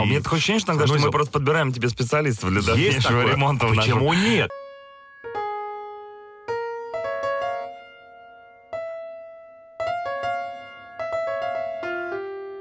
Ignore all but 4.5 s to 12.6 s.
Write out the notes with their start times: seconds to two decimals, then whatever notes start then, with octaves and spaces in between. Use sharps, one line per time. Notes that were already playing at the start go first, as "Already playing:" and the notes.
Already playing: C#5
5.24 A#4
5.35 G#4
6.48 A#4
6.94 E5
7.04 C#5
7.23 C#5
7.42 F5
8.73 E5
9.80 E5
9.87 F5
10.06 C#5
10.23 F5
10.99 E5
11.12 E5
11.27 C#5
11.42 F5
11.55 E5
11.83 F4
12.12 G4